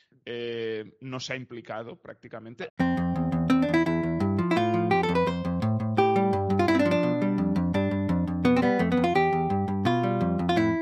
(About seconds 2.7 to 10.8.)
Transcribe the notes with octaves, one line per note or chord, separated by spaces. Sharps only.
F2 C4
F2
E2
E2
E2 C4
D4
E2
E4
E2 E4
E2
G2
F3
E4
A2 F4
F3
F2 G4
A4
F2
B4
F2 C5
F2
A2
A2
A2 G4
G3
G2
G2
F4
G2 E4
C4
D4
F3
D4
B2
G3
F2
F2
G2 D4
G2
F2
F2
B2 B3
C4
G3 B3
F2 A3
B3
F2
F4
E2 G4
E2
G2
G2
B2 F4
G3
F2
F2
F4
A2 E4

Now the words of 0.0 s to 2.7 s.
eh, no se ha implicado prácticamente.